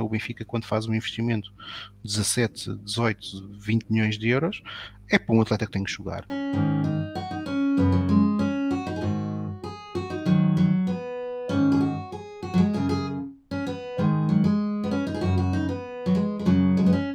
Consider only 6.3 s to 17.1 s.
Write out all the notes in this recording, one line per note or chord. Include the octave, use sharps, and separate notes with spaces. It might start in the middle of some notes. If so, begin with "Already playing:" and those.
Already playing: C#4
G#2 D#3
D#4
F#4
D#4
C#4
F#2 C#3 B3
F#3
G#3
C#4
F#4
D#4
G#4
G#2 D#3 F#4
G#4
F#4
D#4
G#2 D#3 F#3
F#3
B3
G#2 D#3 C#4
G#4
F#4
G#4
F#4
F#3
G#3
F#2 C#3 G#4
G#4
C#4
B3
G#2 D#3 G#3
F#3
G#3
B3
C#4
D#4
G#4
F#2 C#3 F#4
F#4
D#4
B3
F#3
G#3
G#3
F#2 C#3 F#3
G#3
B3
C#4